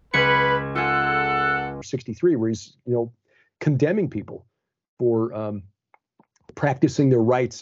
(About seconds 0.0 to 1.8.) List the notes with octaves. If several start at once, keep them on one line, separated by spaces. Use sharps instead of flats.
C#2 B4 G#6 C#7
F4 G#4 A4 F#5